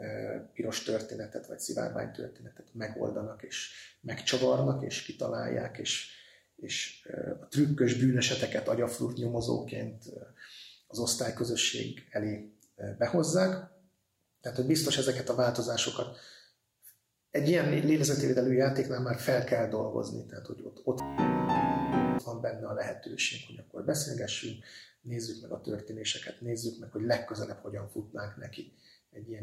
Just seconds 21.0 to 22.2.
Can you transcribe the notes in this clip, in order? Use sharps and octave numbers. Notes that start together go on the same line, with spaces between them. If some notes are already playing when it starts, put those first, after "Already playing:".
Already playing: C#2 A#5
C3 D#3 F#3 B3 A5
A5
C#2 G#5
C3 D#3 F#3 B3 G5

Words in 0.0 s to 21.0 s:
piros történetet, vagy szivárvány történetet megoldanak, és megcsavarnak, és kitalálják, és, és a trükkös bűneseteket agyafrút nyomozóként az osztályközösség elé behozzák. Tehát, hogy biztos ezeket a változásokat egy ilyen lélezetvédelő játéknál már fel kell dolgozni, tehát hogy ott, ott